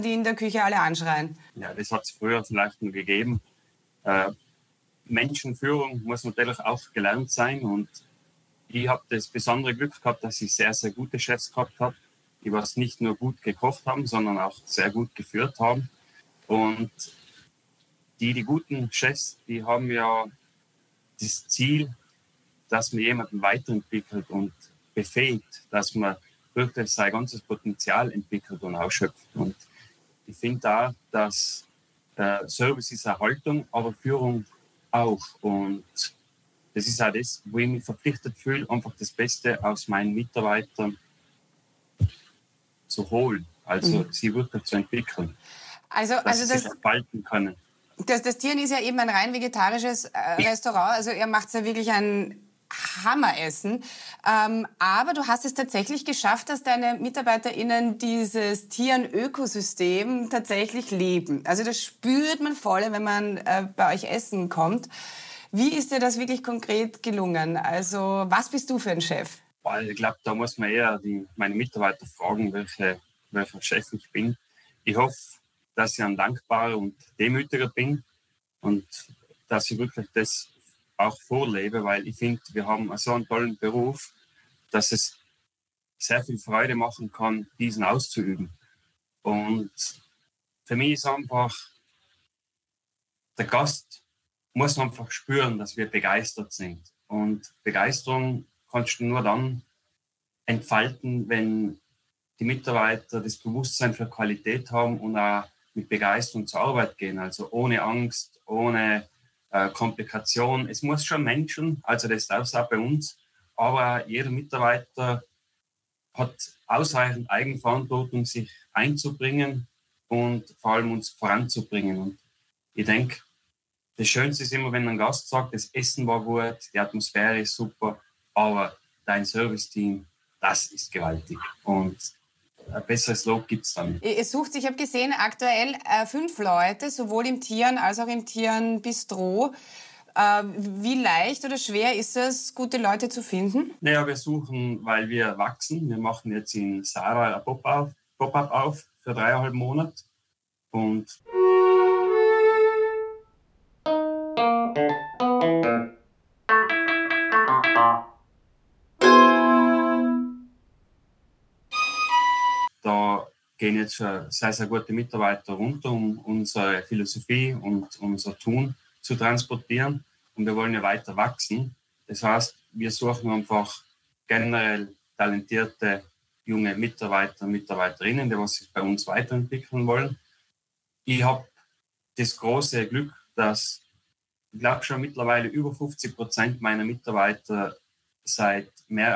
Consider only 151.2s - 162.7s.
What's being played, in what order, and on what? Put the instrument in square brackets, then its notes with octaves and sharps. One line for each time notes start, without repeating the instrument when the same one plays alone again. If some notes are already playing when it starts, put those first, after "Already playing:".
[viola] F#4 A#4
A4
[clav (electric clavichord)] D#4
A#3
D3
A5
B3
E3
A#2
A3
E4
E4
E4
A3
C3
E4
A#2
[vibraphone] B3 [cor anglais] E4 [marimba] F#4 G#4 B4 [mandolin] C5 G#5
[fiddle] D#6
B5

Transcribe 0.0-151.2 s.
die in der Küche alle anschreien. Ja, das hat es früher vielleicht nur gegeben. Äh, Menschenführung muss natürlich auch gelernt sein und ich habe das besondere Glück gehabt, dass ich sehr, sehr gute Chefs gehabt habe, die was nicht nur gut gekocht haben, sondern auch sehr gut geführt haben. Und die, die guten Chefs, die haben ja das Ziel, dass man jemanden weiterentwickelt und befähigt, dass man wirklich sein ganzes Potenzial entwickelt und ausschöpft. Und ich finde da, dass äh, Service ist Erhaltung, aber Führung auch. Und das ist auch das, wo ich mich verpflichtet fühle, einfach das Beste aus meinen Mitarbeitern zu holen, also mhm. sie wirklich zu entwickeln. Also, dass also sie das, sich entfalten können. Das, das Tieren ist ja eben ein rein vegetarisches äh, Restaurant. Also er macht ja wirklich ein Hammeressen. Ähm, aber du hast es tatsächlich geschafft, dass deine MitarbeiterInnen dieses Tieren-Ökosystem tatsächlich leben. Also das spürt man voll, wenn man äh, bei euch essen kommt. Wie ist dir das wirklich konkret gelungen? Also was bist du für ein Chef? Ich glaube, da muss man eher die, meine Mitarbeiter fragen, welche, welcher Chef ich bin. Ich hoffe, dass ich ein dankbarer und demütiger bin und dass ich wirklich das auch vorlebe, weil ich finde, wir haben so einen tollen Beruf, dass es sehr viel Freude machen kann, diesen auszuüben. Und für mich ist einfach, der Gast muss einfach spüren, dass wir begeistert sind. Und Begeisterung kannst du nur dann entfalten, wenn die Mitarbeiter das Bewusstsein für Qualität haben und auch mit Begeisterung zur Arbeit gehen. Also ohne Angst, ohne äh, Komplikation. Es muss schon Menschen, also das darf es auch bei uns, aber jeder Mitarbeiter hat ausreichend Eigenverantwortung, sich einzubringen und vor allem uns voranzubringen. Und ich denke, das Schönste ist immer, wenn ein Gast sagt, das Essen war gut, die Atmosphäre ist super, aber dein Serviceteam, das ist gewaltig. Und ein besseres Lob gibt es dann. Es sucht, ich habe gesehen, aktuell äh, fünf Leute, sowohl im Tieren als auch im Tieren Bistro. Äh, wie leicht oder schwer ist es, gute Leute zu finden? Naja, wir suchen, weil wir wachsen. Wir machen jetzt in Sarah ein Pop-up Pop auf für dreieinhalb Monate. Und